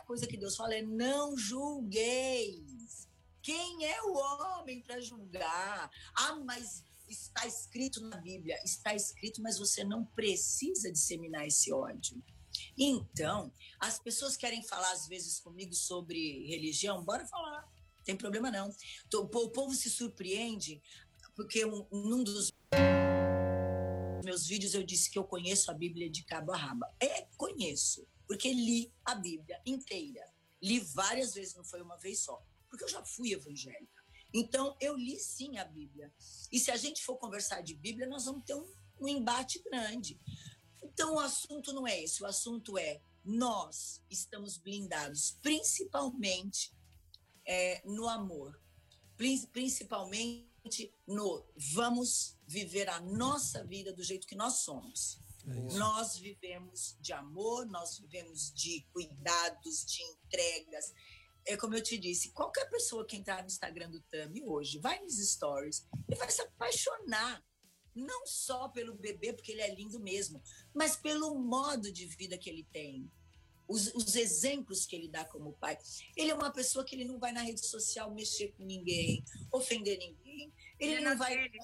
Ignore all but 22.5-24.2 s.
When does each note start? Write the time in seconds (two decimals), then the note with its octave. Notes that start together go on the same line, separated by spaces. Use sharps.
22.72 F#2 F3 C#5